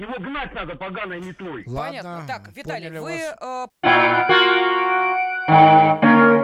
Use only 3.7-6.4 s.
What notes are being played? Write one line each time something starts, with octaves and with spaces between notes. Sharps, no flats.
A#2 E4 F4 F#5 D7
A#3 F4 F#4
G#2 D#3
D3 A#3 C#4 A#4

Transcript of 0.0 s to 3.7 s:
его гнать надо поганой метлой. Ладно, Понятно. Так, Виталий, вы э,